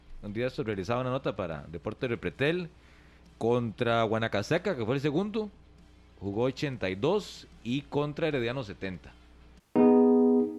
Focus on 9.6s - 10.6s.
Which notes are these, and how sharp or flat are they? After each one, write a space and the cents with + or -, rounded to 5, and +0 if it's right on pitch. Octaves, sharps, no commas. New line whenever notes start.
B3 +5 D#4 +0 G#4 -15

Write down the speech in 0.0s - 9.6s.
Un día se realizaba una nota para Deporte Repretel. Contra Guanacaseca, que fue el segundo, jugó 82. Y contra Herediano 70.